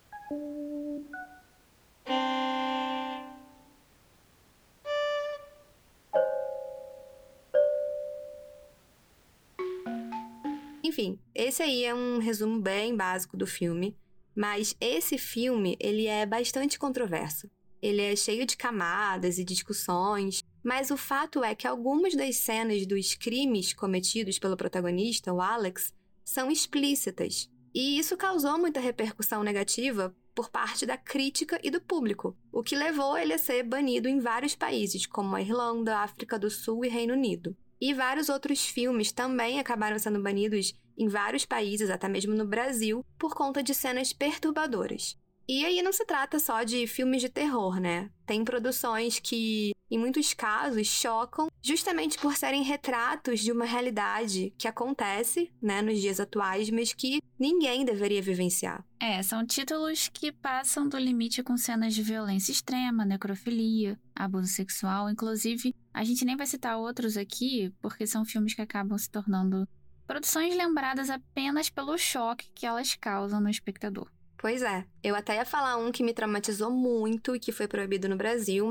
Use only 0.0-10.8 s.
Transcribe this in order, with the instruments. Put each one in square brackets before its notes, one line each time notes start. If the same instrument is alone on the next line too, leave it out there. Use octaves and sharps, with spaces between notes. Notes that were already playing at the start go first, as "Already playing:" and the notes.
[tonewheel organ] G#5
D4
F#5
[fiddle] C4 D4
[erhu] D5
[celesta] C5 C#5 D#5 G#5
C5 D5
[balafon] F#4
A#3
A5
D4